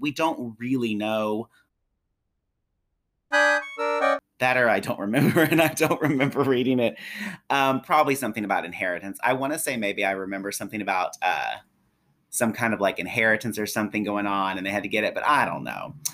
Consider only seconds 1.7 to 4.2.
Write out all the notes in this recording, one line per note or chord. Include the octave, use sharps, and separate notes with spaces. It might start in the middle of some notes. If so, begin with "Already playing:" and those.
D4 G#5 B5 D#6 F#6 G6
C#6
D4 A#4 E6
C#4 D5 D#5 F#5 G5 C#6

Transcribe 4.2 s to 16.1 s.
That or i don't remember and i don't remember reading it. Um, probably something about inheritance. I want to say maybe i remember something about uh, some kind of like inheritance or something going on and they had to get it but i don't know.